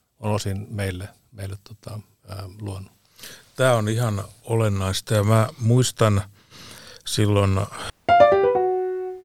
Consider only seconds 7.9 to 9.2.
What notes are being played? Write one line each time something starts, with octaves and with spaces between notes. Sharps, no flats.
F5
D5
G4
B4
F#4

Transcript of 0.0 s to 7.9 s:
on osin meille, meille tota, ähm, luonut. Tämä on ihan olennaista ja mä muistan silloin